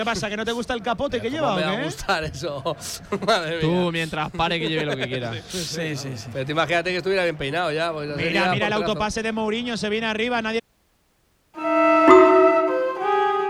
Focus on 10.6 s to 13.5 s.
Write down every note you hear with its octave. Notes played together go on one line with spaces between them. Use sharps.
D#4 E5
E4 F#4 D#6
C5
G4 G#4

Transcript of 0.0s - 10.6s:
qué pasa? ¿Que no te gusta el capote que ¿Cómo lleva o me va a gustar eso? Madre tú mía. mientras pare que lleve lo que quiera. Sí, sí, sí. Pero te imagínate que estuviera bien peinado ya. pues Mira, mira el autopase de Mourinho, se viene arriba, nadie